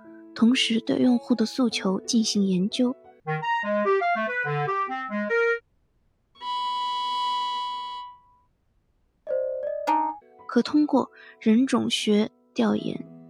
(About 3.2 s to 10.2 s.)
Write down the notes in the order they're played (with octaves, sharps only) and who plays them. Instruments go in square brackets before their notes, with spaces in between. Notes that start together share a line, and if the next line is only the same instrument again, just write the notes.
[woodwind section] D#3
A#5
G#3
G4
F5
A3
B4
D3
G4
C4
G#3
A#4
[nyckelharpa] B5 C#6
[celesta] C5 D5 D#5
D5 D#5
[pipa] D4 D#4 [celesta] G#5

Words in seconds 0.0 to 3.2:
同时对用户的诉求进行研究，